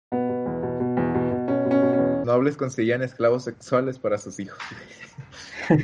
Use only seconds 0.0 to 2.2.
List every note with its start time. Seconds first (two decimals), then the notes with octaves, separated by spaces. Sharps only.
0.12 B2 B3
0.29 B2
0.46 E2
0.63 B2
0.80 B2
0.97 E2
1.15 B2
1.31 B2
1.48 B2 C#4
1.65 B2
1.71 C#4
1.82 B2
1.93 C#4
1.98 E2